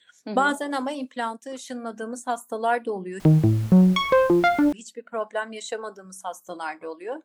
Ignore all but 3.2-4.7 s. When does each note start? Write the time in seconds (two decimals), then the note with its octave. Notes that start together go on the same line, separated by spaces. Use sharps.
3.25 D#3
3.44 A2
3.72 F#3
3.96 C#6
4.12 C5
4.30 F3
4.44 F5
4.59 D4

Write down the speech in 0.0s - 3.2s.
Hı-hı. Bazen ama implantı ışınladığımız hastalar da oluyor.